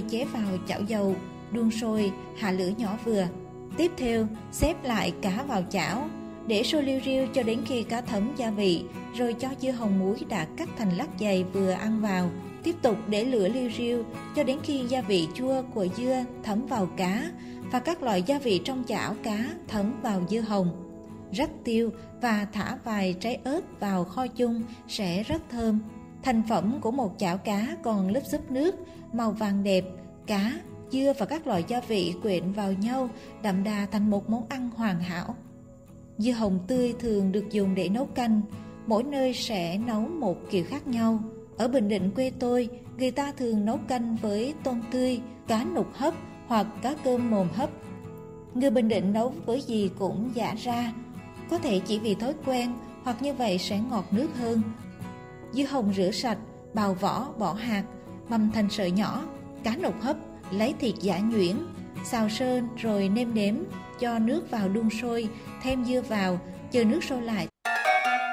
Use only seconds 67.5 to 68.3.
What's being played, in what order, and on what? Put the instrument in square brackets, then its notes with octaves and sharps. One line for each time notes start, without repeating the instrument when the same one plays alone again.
[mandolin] A#3 A5
G#5
D#4 F#4 G5
B3 F5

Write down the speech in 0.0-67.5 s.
chế vào chảo dầu, đun sôi, hạ lửa nhỏ vừa. Tiếp theo, xếp lại cá vào chảo, để sôi liu riu cho đến khi cá thấm gia vị, rồi cho dưa hồng muối đã cắt thành lát dày vừa ăn vào. Tiếp tục để lửa liu riu cho đến khi gia vị chua của dưa thấm vào cá và các loại gia vị trong chảo cá thấm vào dưa hồng. Rắc tiêu và thả vài trái ớt vào kho chung sẽ rất thơm. Thành phẩm của một chảo cá còn lớp súp nước, màu vàng đẹp, cá, dưa và các loại gia vị quyện vào nhau đậm đà thành một món ăn hoàn hảo. Dưa hồng tươi thường được dùng để nấu canh, mỗi nơi sẽ nấu một kiểu khác nhau. Ở Bình Định quê tôi, người ta thường nấu canh với tôm tươi, cá nục hấp hoặc cá cơm mồm hấp. Người Bình Định nấu với gì cũng giả ra, có thể chỉ vì thói quen hoặc như vậy sẽ ngọt nước hơn. Dưa hồng rửa sạch, bào vỏ, bỏ hạt, băm thành sợi nhỏ, cá nục hấp, lấy thịt giả nhuyễn, xào sơn rồi nêm nếm, cho nước vào đun sôi, thêm dưa vào, chờ nước sôi lại